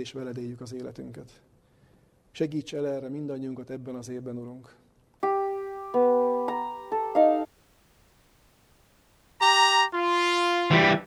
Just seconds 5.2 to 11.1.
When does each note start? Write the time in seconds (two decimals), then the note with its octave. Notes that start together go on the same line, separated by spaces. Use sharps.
5.23 G4
5.94 B3
6.48 A#5
6.92 A4
7.15 D#4 F5
9.41 G4 A#5
9.94 F4
10.71 E3 G3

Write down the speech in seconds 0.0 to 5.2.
és veled éljük az életünket. Segíts el erre mindannyiunkat ebben az évben, Urunk.